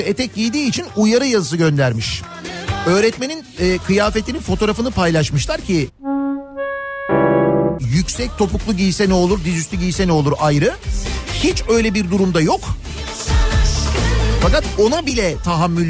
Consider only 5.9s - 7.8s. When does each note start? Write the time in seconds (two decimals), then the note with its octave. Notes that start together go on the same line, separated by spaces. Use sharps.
6.02 C#4
6.54 C#5
7.09 C#2 E3 G3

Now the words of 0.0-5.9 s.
etek giydiği için uyarı yazısı göndermiş. Öğretmenin e, kıyafetinin fotoğrafını paylaşmışlar ki